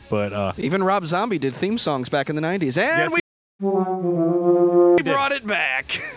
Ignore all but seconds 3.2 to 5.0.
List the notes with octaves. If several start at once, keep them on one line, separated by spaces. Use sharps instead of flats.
G3
F#3
F3
E3
F3
F3
F3
F3